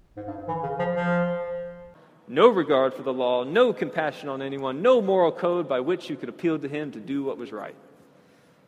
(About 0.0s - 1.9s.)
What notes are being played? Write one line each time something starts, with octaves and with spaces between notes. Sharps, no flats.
G#2
G2
G#2
E3
C#3
F3
F3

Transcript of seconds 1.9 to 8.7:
no regard for the law, no compassion on anyone, no moral code by which you could appeal to him to do what was right.